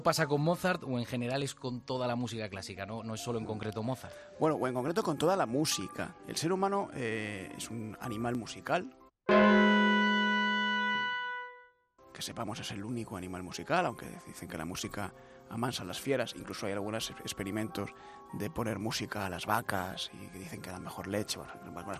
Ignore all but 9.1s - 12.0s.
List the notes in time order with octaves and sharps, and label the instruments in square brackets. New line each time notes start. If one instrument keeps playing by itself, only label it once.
[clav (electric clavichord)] G#3 C5 E5 [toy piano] F#4 D#5 [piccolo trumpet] B4